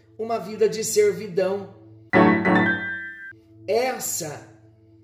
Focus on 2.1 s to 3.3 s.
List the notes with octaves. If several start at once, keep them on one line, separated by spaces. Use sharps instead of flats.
A1 G2 F#3 A3 B6
A1 G2 F#3 A3 B6
A6
G6